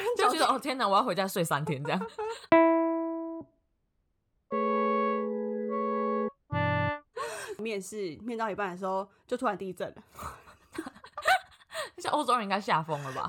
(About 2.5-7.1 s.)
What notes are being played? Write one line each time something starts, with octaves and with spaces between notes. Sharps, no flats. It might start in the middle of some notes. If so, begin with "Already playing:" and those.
E4
A3 G#4 B4 C#5
C#5
G2 B2 E3 D4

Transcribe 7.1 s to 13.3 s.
面试面到一半的时候，就突然地震了。像欧洲人应该吓疯了吧？